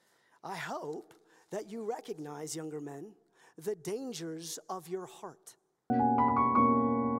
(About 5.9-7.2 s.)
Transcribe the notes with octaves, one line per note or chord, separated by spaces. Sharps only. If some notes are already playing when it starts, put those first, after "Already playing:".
Already playing: B2 A#3 C#4 F#5
G#5
B5
B5
C#6
B2 A#3 C#4 C#6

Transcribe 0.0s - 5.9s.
I hope that you recognize, younger men, the dangers of your heart